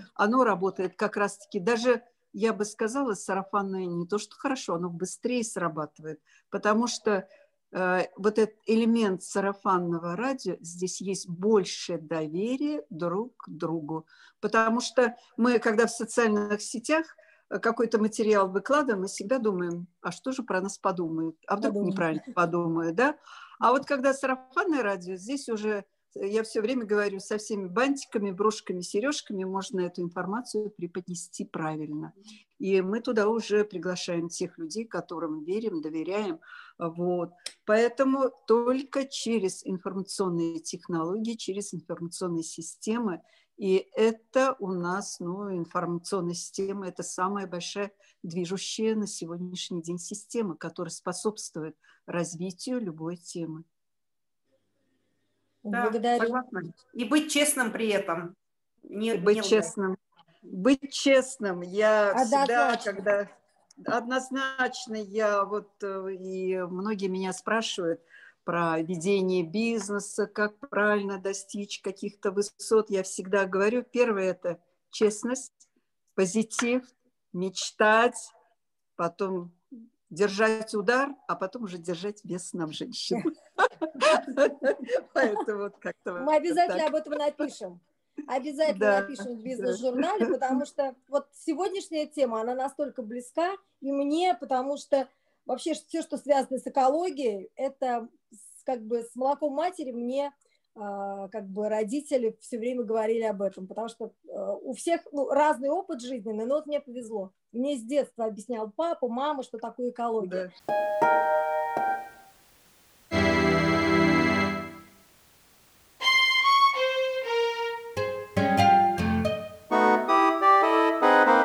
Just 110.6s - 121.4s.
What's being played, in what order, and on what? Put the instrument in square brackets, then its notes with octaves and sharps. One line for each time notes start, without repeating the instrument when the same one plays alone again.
[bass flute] D#5 [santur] G#5
[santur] A#4 G5
G5
[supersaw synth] E2 G2 G3 E4 E5 C7
[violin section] C6
C#6
C5
A#4
[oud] G#4 C5
G3 G#3 C#4
F4 G4 F5
F2 C3 A3
D#5
[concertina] A3 B3 D#4 F#4 C#6
E4 G4 D#6
G4 D5
E4 A4 D#5
C4 D#4 G#4 B4 D#5 F#5
A#3 C4 D#4 B4 C5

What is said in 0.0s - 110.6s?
Оно работает как раз-таки даже я бы сказала, сарафанное не то, что хорошо, оно быстрее срабатывает, потому что Э, вот этот элемент сарафанного радио, здесь есть больше доверия друг к другу. Потому что мы, когда в социальных сетях какой-то материал выкладываем, мы всегда думаем, а что же про нас подумают? А вдруг Подумаю. неправильно подумают, да? А вот когда сарафанное радио, здесь уже я все время говорю, со всеми бантиками, брошками, сережками можно эту информацию преподнести правильно. И мы туда уже приглашаем тех людей, которым верим, доверяем. Вот. Поэтому только через информационные технологии, через информационные системы, и это у нас, ну, информационная система, это самая большая движущая на сегодняшний день система, которая способствует развитию любой темы. Да, Благодарю. Согласна. И быть честным при этом. Не, быть не честным. Быть честным. Я Однозначно. всегда, когда... Однозначно, я вот, э, и многие меня спрашивают про ведение бизнеса, как правильно достичь каких-то высот. Я всегда говорю, первое– это честность, позитив, мечтать, потом держать удар, а потом уже держать вес нам женщин. Поэтому вот как-то... Мы обязательно об этом напишем. Обязательно напишем в бизнес-журнале, потому что вот сегодняшняя тема, она настолько близка и мне, потому что вообще все, что связано с экологией, это как бы с молоком матери мне а, как бы родители все время говорили об этом, потому что а, у всех ну, разный опыт жизненный, но вот мне повезло. Мне с детства объяснял папа, мама, что такое экология, да.